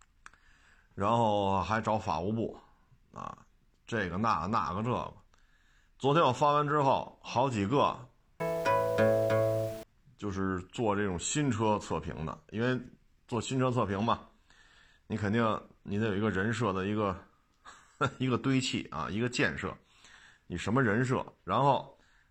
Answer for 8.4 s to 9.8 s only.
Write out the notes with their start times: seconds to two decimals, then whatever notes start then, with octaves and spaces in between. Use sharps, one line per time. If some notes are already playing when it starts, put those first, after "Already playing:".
Already playing: E3 A4
8.65 A2 B4
8.98 A2
9.30 A2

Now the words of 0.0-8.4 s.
然后还找法务部，啊，这个那那个这个。昨天我发完之后，好几个